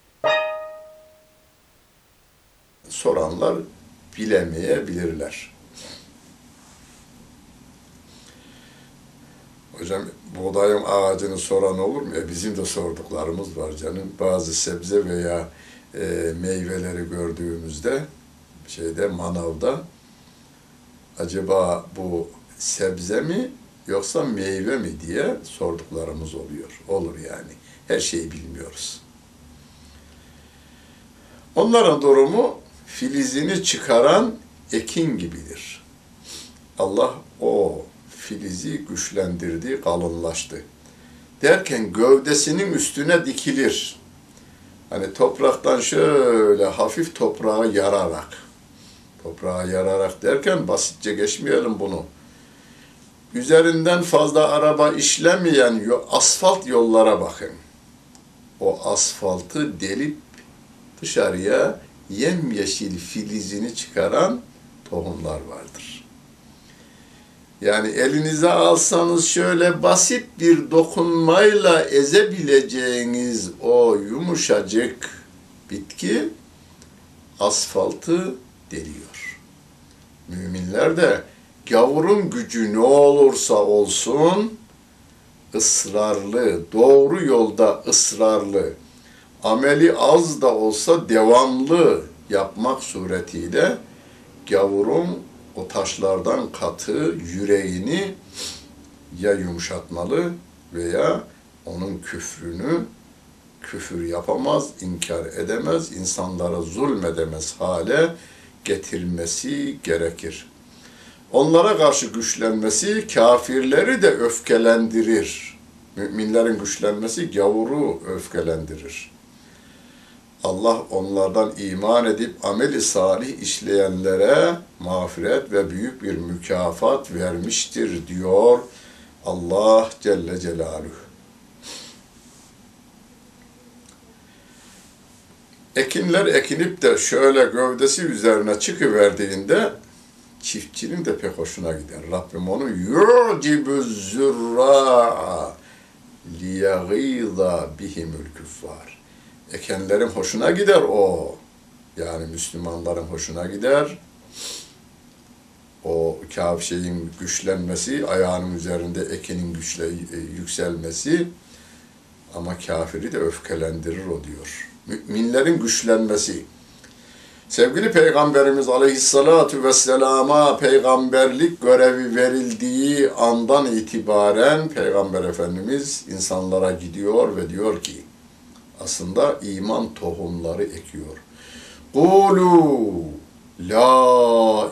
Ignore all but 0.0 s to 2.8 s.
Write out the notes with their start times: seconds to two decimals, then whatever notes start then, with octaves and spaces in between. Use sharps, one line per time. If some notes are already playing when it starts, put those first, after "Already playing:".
0.24 D#5 A#5 D#6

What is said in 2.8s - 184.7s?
soranlar bilemeyebilirler. Hocam buğdayın ağacını soran olur mu? E bizim de sorduklarımız var canım. Bazı sebze veya e, meyveleri gördüğümüzde şeyde manavda acaba bu sebze mi yoksa meyve mi diye sorduklarımız oluyor. Olur yani. Her şeyi bilmiyoruz. Onların durumu filizini çıkaran ekin gibidir. Allah o filizi güçlendirdi, kalınlaştı. Derken gövdesinin üstüne dikilir. Hani topraktan şöyle hafif toprağa yararak, toprağa yararak derken basitçe geçmeyelim bunu. Üzerinden fazla araba işlemeyen asfalt yollara bakın. O asfaltı delip dışarıya yemyeşil filizini çıkaran tohumlar vardır. Yani elinize alsanız şöyle basit bir dokunmayla ezebileceğiniz o yumuşacık bitki asfaltı deliyor. Müminler de gavurun gücü ne olursa olsun ısrarlı, doğru yolda ısrarlı, ameli az da olsa devamlı yapmak suretiyle gavurun o taşlardan katı yüreğini ya yumuşatmalı veya onun küfrünü küfür yapamaz, inkar edemez, insanlara zulmedemez hale getirmesi gerekir. Onlara karşı güçlenmesi kafirleri de öfkelendirir. Müminlerin güçlenmesi gavuru öfkelendirir. Allah onlardan iman edip ameli salih işleyenlere mağfiret ve büyük bir mükafat vermiştir diyor Allah Celle Celaluhu. Ekinler ekinip de şöyle gövdesi üzerine çıkıverdiğinde çiftçinin de pek hoşuna gider. Rabbim onu yu'cibu zürra'a liyagîza bihimül küffar. Ekenlerin hoşuna gider o. Yani Müslümanların hoşuna gider. O kafşeyin güçlenmesi, ayağının üzerinde ekinin güçle yükselmesi ama kafiri de öfkelendirir o diyor. Müminlerin güçlenmesi. Sevgili Peygamberimiz Aleyhisselatü Vesselam'a peygamberlik görevi verildiği andan itibaren Peygamber Efendimiz insanlara gidiyor ve diyor ki aslında iman tohumları ekiyor. Kulu la